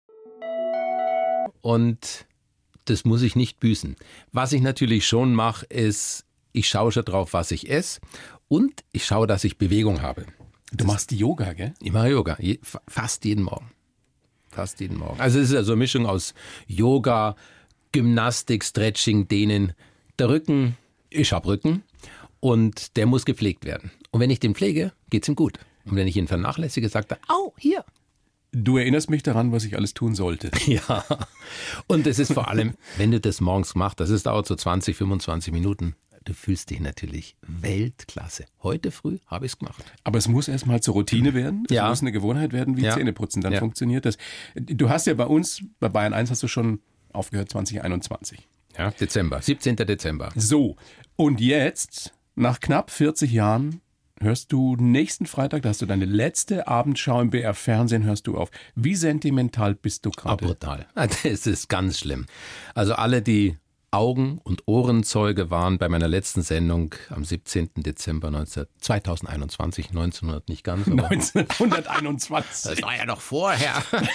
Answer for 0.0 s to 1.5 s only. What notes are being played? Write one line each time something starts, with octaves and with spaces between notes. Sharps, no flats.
A4
B3
B3 E5
F#4
B3 F#5
A4
E5
B3 F#5
B3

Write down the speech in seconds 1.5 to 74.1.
Und das muss ich nicht büßen. Was ich natürlich schon mache, ist, ich schaue schon drauf, was ich esse und ich schaue, dass ich Bewegung habe. Du das machst Yoga, gell? Ich mache Yoga, fast jeden Morgen. Fast jeden Morgen. Also es ist also eine Mischung aus Yoga, Gymnastik, Stretching, Dehnen. Der Rücken, ich habe Rücken und der muss gepflegt werden. Und wenn ich den pflege, geht's ihm gut. Und wenn ich ihn vernachlässige, sagt er, au, hier, Du erinnerst mich daran, was ich alles tun sollte. Ja. Und es ist vor allem, wenn du das morgens machst, das ist, dauert so 20, 25 Minuten. Du fühlst dich natürlich Weltklasse. Heute früh habe ich es gemacht. Aber es muss erstmal zur Routine werden. Es ja. muss eine Gewohnheit werden, wie ja. Zähneputzen. Dann ja. funktioniert das. Du hast ja bei uns, bei Bayern 1 hast du schon aufgehört 2021. Ja, Dezember, 17. Dezember. So. Und jetzt, nach knapp 40 Jahren, hörst du nächsten Freitag, da hast du deine letzte Abendschau im BR Fernsehen, hörst du auf. Wie sentimental bist du gerade? Ah, brutal. Das ist ganz schlimm. Also alle, die Augen- und Ohrenzeuge waren bei meiner letzten Sendung am 17. Dezember 19, 2021, 1900 nicht ganz. 1921. Das war ja noch vorher.